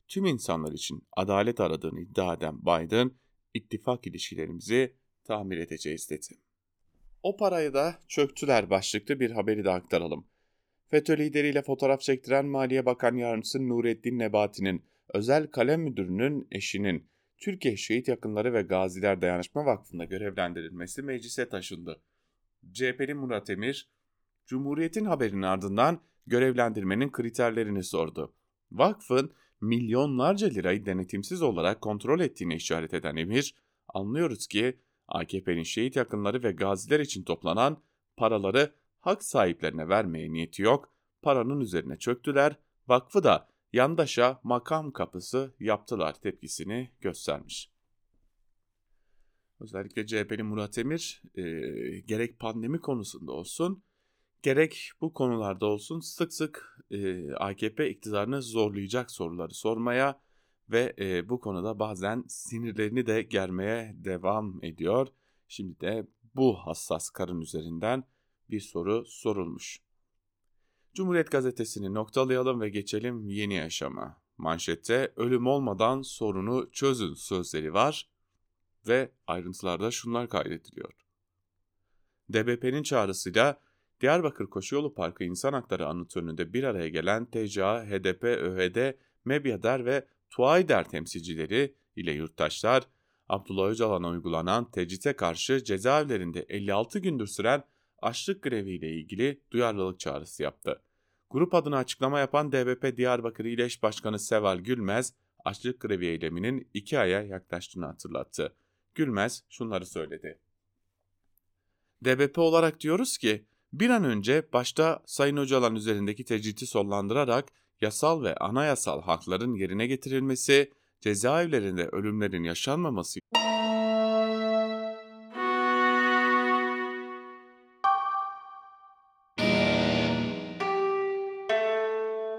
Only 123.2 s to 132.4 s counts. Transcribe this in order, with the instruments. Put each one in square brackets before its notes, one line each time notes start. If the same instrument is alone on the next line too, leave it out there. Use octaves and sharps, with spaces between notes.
[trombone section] A3 [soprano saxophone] E5 [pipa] A#5
[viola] B3 F#4
[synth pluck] G5 [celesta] C#6 D6
[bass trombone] E2 [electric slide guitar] A#2 D#3 F3 [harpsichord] G3 D#4 [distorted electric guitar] D4 A#4
[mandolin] G4
A3